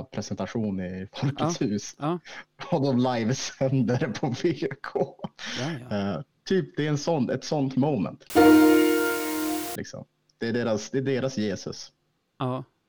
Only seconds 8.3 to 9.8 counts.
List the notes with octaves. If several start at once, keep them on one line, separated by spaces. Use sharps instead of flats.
D#4 F4 A#4